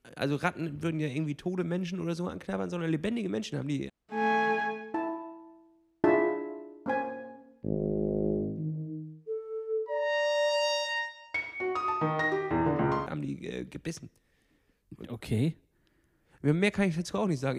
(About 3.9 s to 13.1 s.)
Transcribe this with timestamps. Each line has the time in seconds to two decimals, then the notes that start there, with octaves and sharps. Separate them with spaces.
4.12 A3 G#5
4.94 E4 A5
6.04 D4 E4 F4 G#4 E5 A5
6.86 A#3 C#4 C5 G#5
7.64 G#1
8.57 D#3
9.27 A4
9.89 D5 A#5
11.34 C#7
11.60 F#4
11.75 D#6
11.88 A5
12.01 D#3
12.19 A#6
12.32 G4
12.51 E2
12.66 D3
12.79 C#2
12.92 C6